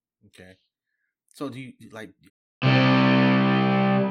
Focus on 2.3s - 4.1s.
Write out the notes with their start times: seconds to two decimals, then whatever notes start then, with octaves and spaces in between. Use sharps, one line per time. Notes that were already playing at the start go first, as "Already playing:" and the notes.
2.63 C3 G3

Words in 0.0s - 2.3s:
Okay. So do you like